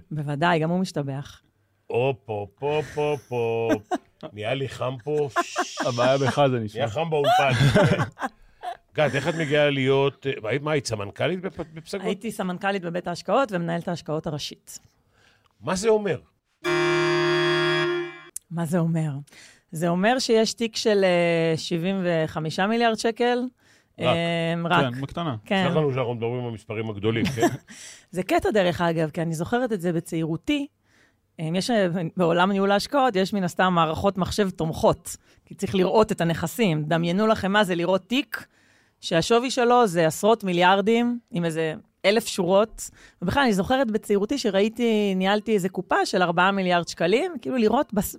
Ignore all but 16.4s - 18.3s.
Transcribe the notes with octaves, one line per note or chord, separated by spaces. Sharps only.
D#3 F4 D6 G#6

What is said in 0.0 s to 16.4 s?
בוודאי, גם הוא משתבח. או, פה, פה, פה, פה. נהיה לי חם פה. הבעיה בך זה נשמע. נהיה חם באולפן. גת, איך את מגיעה להיות... אה, מה, היית סמנכ"לית בפ- בפסגות? הייתי סמנכ"לית בבית ההשקעות ומנהלת ההשקעות הראשית. מה זה אומר?